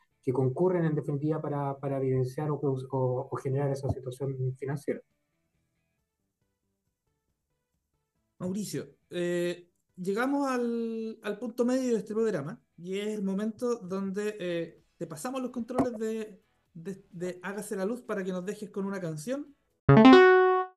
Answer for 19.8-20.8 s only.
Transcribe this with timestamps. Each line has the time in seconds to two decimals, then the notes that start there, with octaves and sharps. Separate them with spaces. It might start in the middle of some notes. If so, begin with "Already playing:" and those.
19.89 C#3
19.97 A3
20.05 C4
20.13 F#4